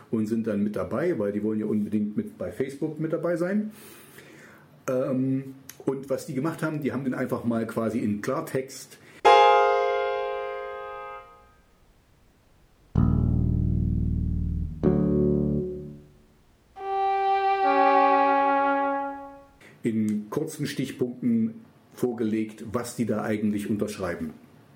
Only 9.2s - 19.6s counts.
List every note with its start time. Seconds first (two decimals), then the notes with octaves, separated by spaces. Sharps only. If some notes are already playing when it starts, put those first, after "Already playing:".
9.25 G#4 A#4 C5 F5 G#5
12.96 D#1 A#1
14.83 D2 F#3
16.81 G4
17.65 C#4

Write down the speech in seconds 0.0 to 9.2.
und sind dann mit dabei, weil die wollen ja unbedingt mit bei Facebook mit dabei sein. Ähm, und was die gemacht haben, die haben den einfach mal quasi in Klartext